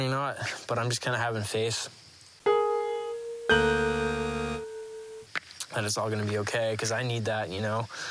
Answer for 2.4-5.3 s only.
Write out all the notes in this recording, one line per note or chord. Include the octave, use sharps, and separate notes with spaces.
G#4 A#4
D2 A#3 A4 A#5 D#6 F#6 G6 F#7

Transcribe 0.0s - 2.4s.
or not. But I'm just kind of having faith